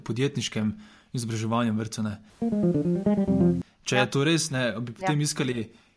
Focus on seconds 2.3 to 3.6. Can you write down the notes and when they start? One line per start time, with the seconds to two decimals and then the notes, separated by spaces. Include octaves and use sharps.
2.42 A#3
2.52 G#3
2.63 F3
2.74 D3
2.85 F3
2.95 G3
3.06 G#3
3.17 G3
3.27 F2 C3 G3
3.40 F3